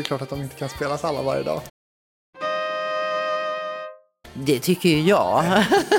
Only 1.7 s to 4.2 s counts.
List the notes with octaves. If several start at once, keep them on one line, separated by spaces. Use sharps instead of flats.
C5 D#5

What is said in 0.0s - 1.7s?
är det klart att de inte kan spelas alla varje dag.